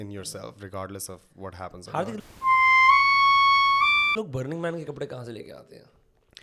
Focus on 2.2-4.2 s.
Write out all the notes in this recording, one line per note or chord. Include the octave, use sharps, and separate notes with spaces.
C6
C#6
D6